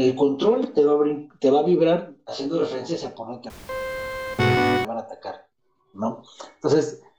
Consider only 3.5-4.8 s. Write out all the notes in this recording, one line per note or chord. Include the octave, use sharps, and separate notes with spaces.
C5
G#2 B2 A3 F#4
B3 D4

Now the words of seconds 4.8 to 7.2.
van a atacar, ¿no? Entonces,